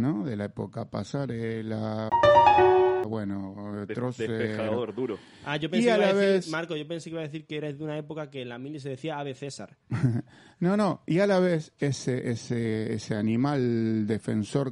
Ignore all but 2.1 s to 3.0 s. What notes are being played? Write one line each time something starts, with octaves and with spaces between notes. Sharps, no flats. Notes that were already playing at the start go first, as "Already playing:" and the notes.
A#5
D5
A#5
G#5
F#4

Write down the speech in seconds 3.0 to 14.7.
bueno, Des- Trocero. Despejador duro. Ah, yo Y pensé a que iba la a decir, vez- Marco, yo pensé que iba a decir que eres de una época que en la mili se decía Ave César. No, no, y a la vez ese, ese, ese animal defensor